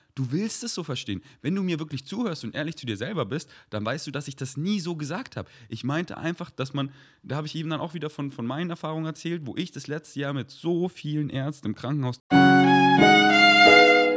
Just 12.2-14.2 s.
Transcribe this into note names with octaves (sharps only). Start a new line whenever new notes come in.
C#3 F#3 C#4 F#5
G#5
G#3 D#4 G#4 D#5 F#5
F5
B3 D#4 G#4 B4 D#5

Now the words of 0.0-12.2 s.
du willst es so verstehen. Wenn du mir wirklich zuhörst und ehrlich zu dir selber bist, dann weißt du, dass ich das nie so gesagt habe. Ich meinte einfach, dass man, da habe ich eben dann auch wieder von, von meinen Erfahrungen erzählt, wo ich das letzte Jahr mit so vielen Ärzten im Krankenhaus